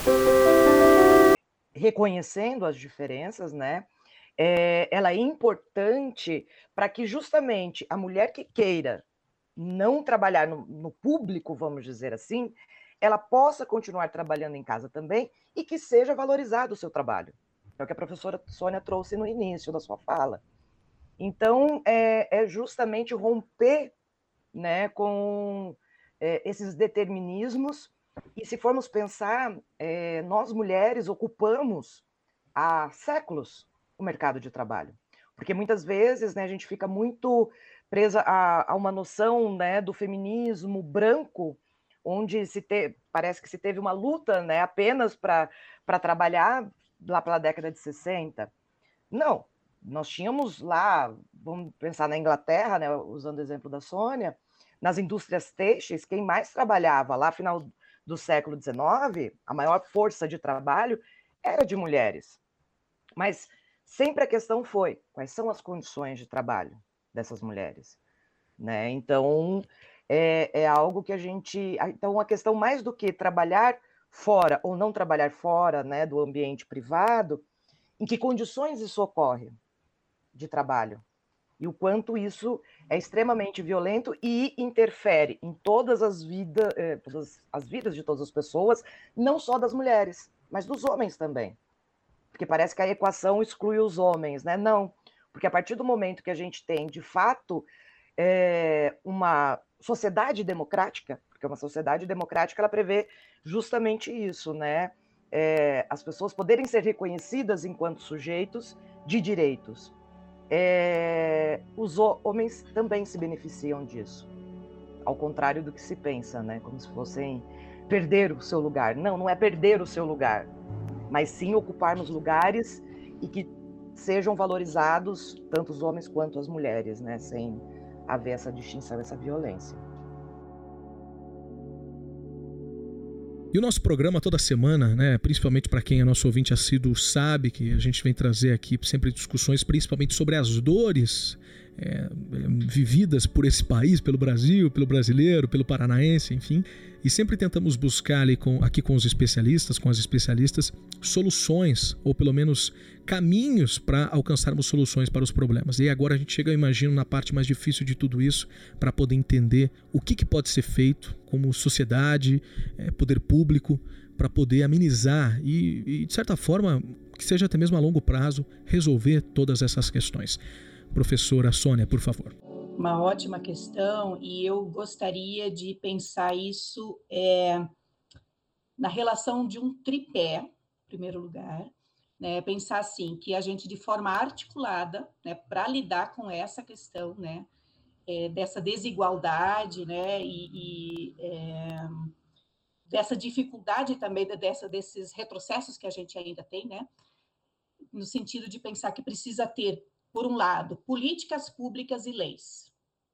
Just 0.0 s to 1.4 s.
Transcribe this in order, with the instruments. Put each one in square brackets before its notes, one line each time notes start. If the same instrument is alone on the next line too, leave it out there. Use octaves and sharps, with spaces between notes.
[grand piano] C4 [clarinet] G4
[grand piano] C4
E4
D4
E4
F#4
E4